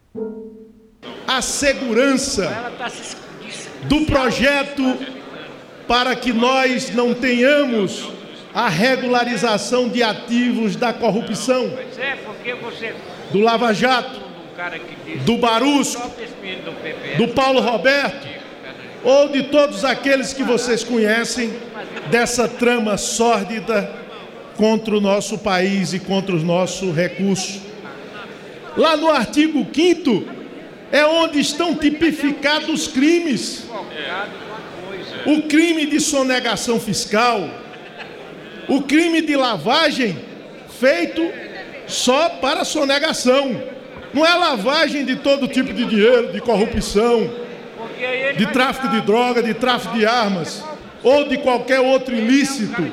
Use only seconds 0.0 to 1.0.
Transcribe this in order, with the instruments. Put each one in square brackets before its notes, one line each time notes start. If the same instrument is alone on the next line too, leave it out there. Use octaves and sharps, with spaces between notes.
[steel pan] G#3 A3 B3 A4 A#4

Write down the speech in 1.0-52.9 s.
a segurança do projeto para que nós não tenhamos a regularização de ativos da corrupção, do Lava Jato, do Barusco, do Paulo Roberto, ou de todos aqueles que vocês conhecem dessa trama sórdida contra o nosso país e contra os nossos recursos. Lá no artigo 5 é onde estão tipificados os crimes. O crime de sonegação fiscal, o crime de lavagem feito só para sonegação. Não é lavagem de todo tipo de dinheiro, de corrupção, de tráfico de droga, de tráfico de armas ou de qualquer outro ilícito.